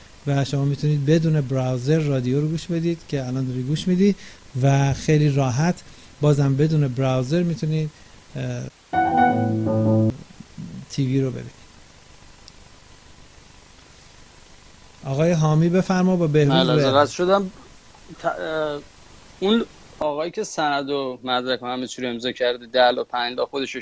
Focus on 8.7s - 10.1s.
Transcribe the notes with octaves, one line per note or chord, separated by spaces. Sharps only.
E3 F#5
G5
B3
F#5
A2
E3
A2
A2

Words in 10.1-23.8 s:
تیوی رو ببینید. آقای حامی بفرما با بهروز شدم. اون آقایی که سند و مدرک همه چی رو امضا کرده دل و پنج خودش رو